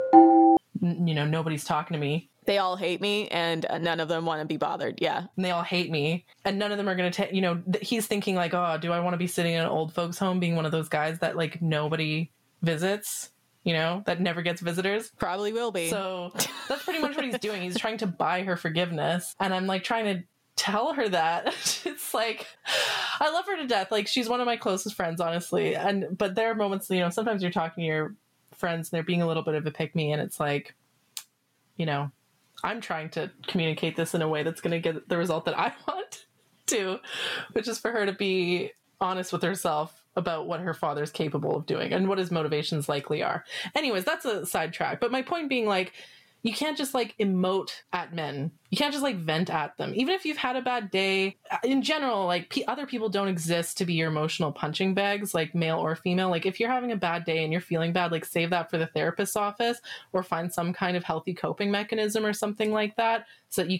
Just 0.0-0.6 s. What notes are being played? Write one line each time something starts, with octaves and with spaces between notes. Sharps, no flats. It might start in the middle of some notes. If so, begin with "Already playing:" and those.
Already playing: C5
E4 G5